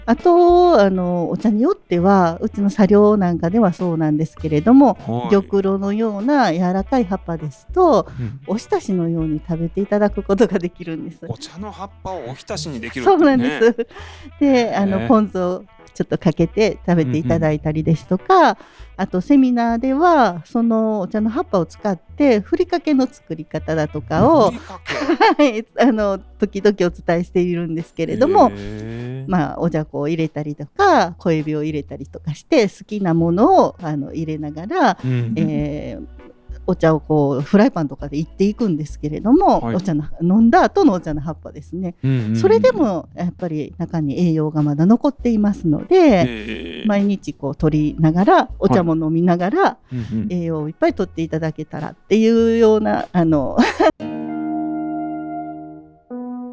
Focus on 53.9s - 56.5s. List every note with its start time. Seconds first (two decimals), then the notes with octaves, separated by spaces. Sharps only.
54.00 D#2 D#4
54.28 F5
56.10 B3